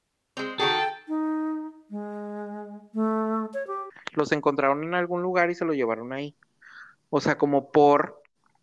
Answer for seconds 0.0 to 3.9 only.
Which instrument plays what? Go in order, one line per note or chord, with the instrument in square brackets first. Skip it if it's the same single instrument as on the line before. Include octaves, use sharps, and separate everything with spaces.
[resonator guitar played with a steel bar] G#3 C4
[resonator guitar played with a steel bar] D#3 F#4 G#4 [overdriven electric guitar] A4 [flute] G5
[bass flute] D#4
G#3
A3
C#5
G4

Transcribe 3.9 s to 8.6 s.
los encontraron en algún lugar y se los llevaron ahí. O sea, como por